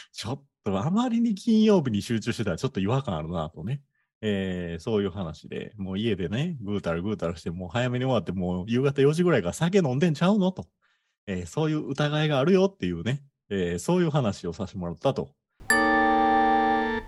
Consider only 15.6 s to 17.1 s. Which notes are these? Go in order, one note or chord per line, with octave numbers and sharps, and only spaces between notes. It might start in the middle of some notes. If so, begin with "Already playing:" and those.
A#3 D#4 A4 C#5 G5 D6 A6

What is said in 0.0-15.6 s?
ちょっとあまりに金曜日に集中してたらちょっと違和感あるなとね。えー、そういう話で、もう家でね、ぐうたらぐうたらして、もう早めに終わって、もう夕方4時ぐらいから酒飲んでんちゃうの？と。えーそういう疑いがあるよっていうね、えーそういう話をさせてもらったと、